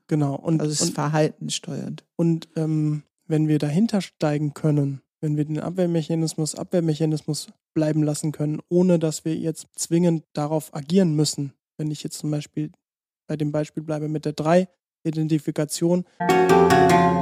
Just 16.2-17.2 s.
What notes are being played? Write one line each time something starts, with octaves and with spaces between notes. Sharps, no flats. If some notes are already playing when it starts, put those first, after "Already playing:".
Already playing: F3 A#3
C#4 F#4
F2 G4
C#3 F#4
F3 F4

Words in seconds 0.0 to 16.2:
Genau. Und, also es ist Verhalten steuernd. Und ähm, wenn wir dahinter steigen können, wenn wir den Abwehrmechanismus Abwehrmechanismus bleiben lassen können, ohne dass wir jetzt zwingend darauf agieren müssen. Wenn ich jetzt zum Beispiel bei dem Beispiel bleibe mit der 3, Identifikation,